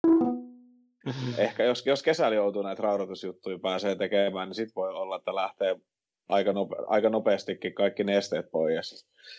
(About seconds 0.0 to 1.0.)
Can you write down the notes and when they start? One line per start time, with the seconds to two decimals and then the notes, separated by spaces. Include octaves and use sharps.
0.04 E4
0.12 F4
0.21 B3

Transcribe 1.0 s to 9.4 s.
ehkä jos, jos kesällä joutuu näitä raudoitusjuttuja pääsee tekemään, niin sit voi olla, että lähtee aika, nope, aika nopeastikin kaikki nesteet pois.